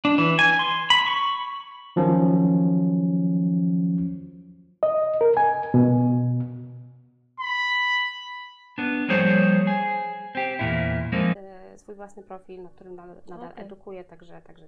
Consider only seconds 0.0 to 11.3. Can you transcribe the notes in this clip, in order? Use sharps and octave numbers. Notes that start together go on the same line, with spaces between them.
D4
E3
G#5
C6
B5
C#6
D#3 F3 F#3 C#4
D#5
A#4
G#5
B2
B5
B3 D4
F3 G3 A#3 G#4 C5 C#5
G#4
C4 G4
E2 A#2 E4
F3 G#3 A#3 C4 D#4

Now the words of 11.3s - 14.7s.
e, swój własny profil, na którym nadal, nadal Okej. edukuje, także, także